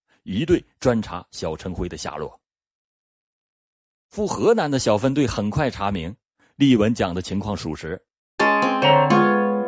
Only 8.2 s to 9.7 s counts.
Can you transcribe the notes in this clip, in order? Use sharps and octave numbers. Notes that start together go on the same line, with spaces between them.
G#3 C#4 A5
C4
D3 C5 C#5 A#5
G#3 B3 F4 C#5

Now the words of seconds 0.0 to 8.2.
一队专查小陈辉的下落。赴河南的小分队很快查明，丽文讲的情况属实，